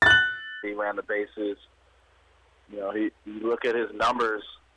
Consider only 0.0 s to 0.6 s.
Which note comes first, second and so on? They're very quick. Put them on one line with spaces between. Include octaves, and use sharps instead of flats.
A6 F#6 F#7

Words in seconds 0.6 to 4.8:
he ran the bases. You know, he you look at his numbers.